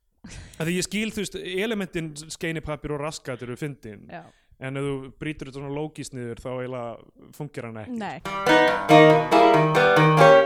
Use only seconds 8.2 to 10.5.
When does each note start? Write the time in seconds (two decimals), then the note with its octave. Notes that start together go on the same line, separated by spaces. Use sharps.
8.25 G3
8.46 B3 D#4
8.68 G2
8.89 D#3 A#3 D#4
9.10 B2
9.31 G3 A#3 E4 G#4
9.54 D#3
9.75 G3 B3
9.96 D#3
10.17 A#3 C#4 G4 C#5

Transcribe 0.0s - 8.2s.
Því ég skil, þú veist, elementin skeinipapir og raskat eru fyndin. Já en ef þú brýtur þetta svona lógist niður þá eiginlega fungir hann ekki Nei.